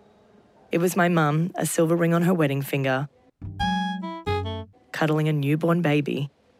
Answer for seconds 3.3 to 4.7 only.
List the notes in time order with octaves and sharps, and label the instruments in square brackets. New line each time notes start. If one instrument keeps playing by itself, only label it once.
[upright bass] G2 D#3
[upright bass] F#3 G#3 [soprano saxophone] G#5
[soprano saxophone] E4
[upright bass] F#2 [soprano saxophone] G#4
[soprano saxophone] A3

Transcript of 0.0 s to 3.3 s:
It was my mum, a silver ring on her wedding finger,